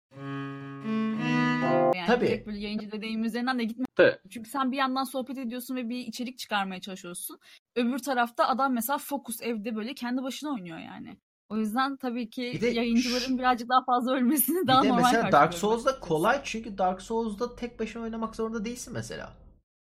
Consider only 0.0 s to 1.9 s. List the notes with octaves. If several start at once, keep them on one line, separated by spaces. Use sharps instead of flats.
C#3
A3
D#3 B3
C3 F4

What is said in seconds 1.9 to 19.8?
Yani Tabii. direkt böyle yayıncı deneyim üzerinden de gitme. Tabii. Çünkü sen bir yandan sohbet ediyorsun ve bir içerik çıkarmaya çalışıyorsun. Öbür tarafta adam mesela fokus evde böyle kendi başına oynuyor yani. O yüzden tabii ki Bir de yayıncıların birazcık daha fazla ölmesini Bir daha de normal mesela Dark karşılıyorum Souls'da kolay çünkü Dark Souls'da tek başına oynamak zorunda değilsin mesela.